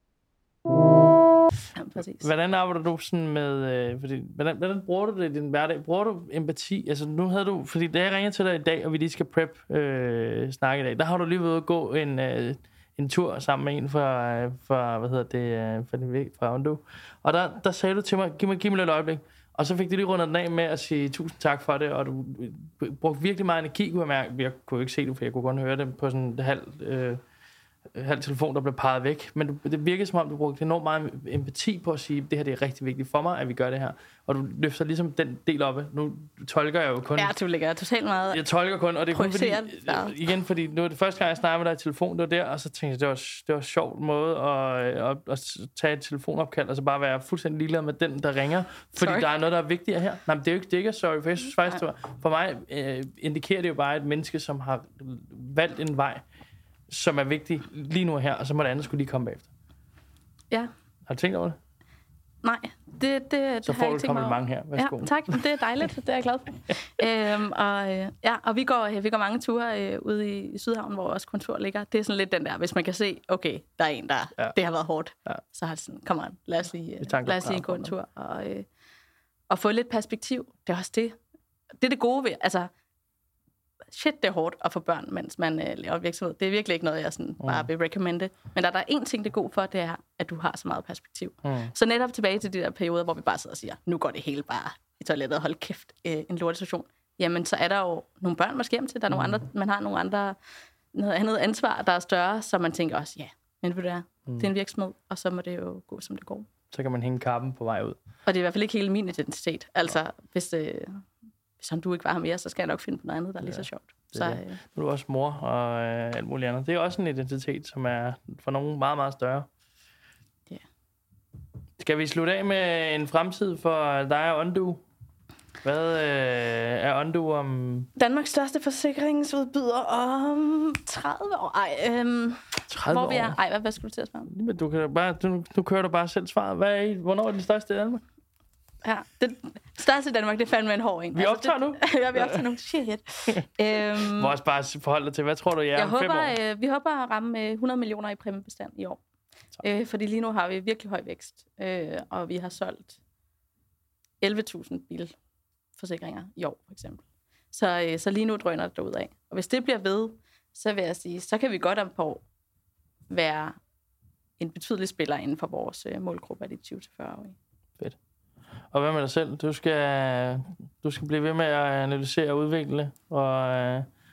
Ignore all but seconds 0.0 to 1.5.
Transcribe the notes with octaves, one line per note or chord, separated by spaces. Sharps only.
C3 D#3 E4